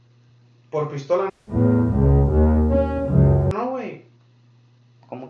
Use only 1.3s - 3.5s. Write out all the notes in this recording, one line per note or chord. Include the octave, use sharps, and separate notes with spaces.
E2 A2
C#2
D#2
C#4
C#2 F#2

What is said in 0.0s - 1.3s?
Por pistola